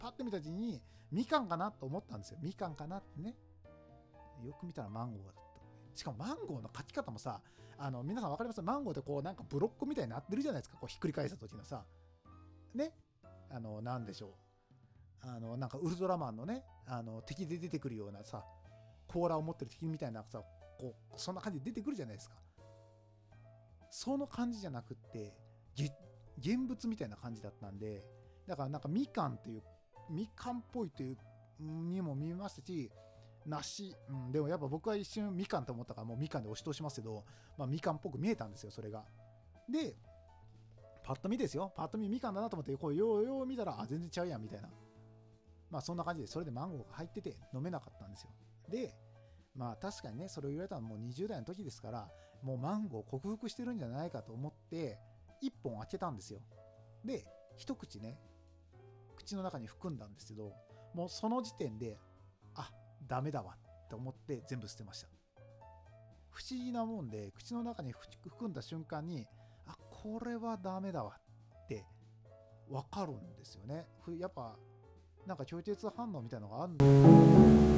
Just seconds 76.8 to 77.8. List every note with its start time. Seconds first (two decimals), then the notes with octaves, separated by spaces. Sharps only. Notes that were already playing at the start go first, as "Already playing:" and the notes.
Already playing: C#3
77.04 E3 G#3
77.35 D2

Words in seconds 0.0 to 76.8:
パッて見た時にみかんかなと思ったんですよ。みかんかなってね。よく見たらマンゴーだったしかもマンゴーの書き方もさあの皆さん分かります？マンゴーってこうなんかブロックみたいになってるじゃないですか。こうひっくり返した時のさ。ね。あの何でしょう。あのなんかウルトラマンのねあの敵で出てくるようなさ甲羅を持ってる敵みたいなさこうそんな感じで出てくるじゃないですか。その感じじゃなくって現物みたいな感じだったんでだからなんかみかんっていうみかんっぽいというにも見えましたし梨、うん、でもやっぱ僕は一瞬みかんと思ったからもうみかんで押し通しますけど、まあ、みかんっぽく見えたんですよそれが。でパッと見ですよ。パッと見みかんだなと思ってこうようよう見たらあ全然ちゃうやんみたいな。まあそんな感じでそれでマンゴーが入ってて飲めなかったんですよ。で まあ確かにねそれを言われたのはもう20代の時ですから もうマンゴー克服してるんじゃないかと思って 1本開けたんですよ。で一口ね口の中に含んだんですけどもうその時点であダメだわって思って全部捨てました。不思議なもんで口の中に含んだ瞬間にあこれはダメだわって分かるんですよね。やっぱなんか拒絶反応みたいなのが